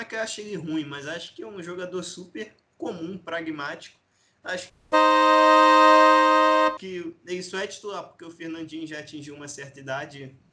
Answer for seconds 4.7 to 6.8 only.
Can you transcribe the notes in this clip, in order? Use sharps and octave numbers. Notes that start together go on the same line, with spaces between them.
D#4 C5 D#5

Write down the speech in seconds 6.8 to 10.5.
que isso é titular, porque o Fernandinho já atingiu uma certa idade,